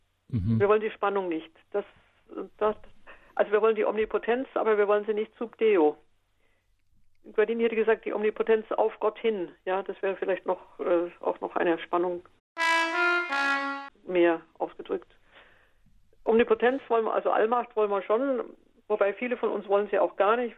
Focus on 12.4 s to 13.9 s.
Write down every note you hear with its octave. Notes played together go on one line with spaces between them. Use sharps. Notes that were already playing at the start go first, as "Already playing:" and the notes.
E4
F4
C#4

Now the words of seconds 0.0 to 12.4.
Mhm. Wir wollen die Spannung nicht. Das, das, also wir wollen die Omnipotenz, aber wir wollen sie nicht sub deo. Guardini hätte gesagt, die Omnipotenz auf Gott hin. Ja, das wäre vielleicht noch äh, auch noch eine Spannung